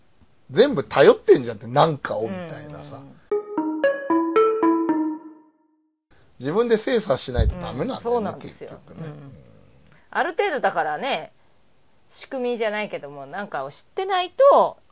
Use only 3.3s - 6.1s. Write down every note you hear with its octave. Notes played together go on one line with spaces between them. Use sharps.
G#4
D#4
C#5
E4
A4
E4
D#4